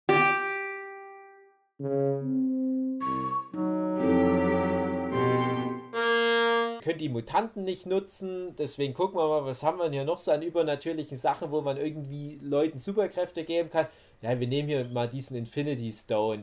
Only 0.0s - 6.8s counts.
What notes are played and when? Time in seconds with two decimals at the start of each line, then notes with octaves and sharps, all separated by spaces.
0.09 G4
1.80 C#3
2.22 C4
3.01 C2 C#6
3.54 F#3 D#4
4.00 F2 C4 E4 G4 A4
5.12 B2 G4 C6
5.96 A#3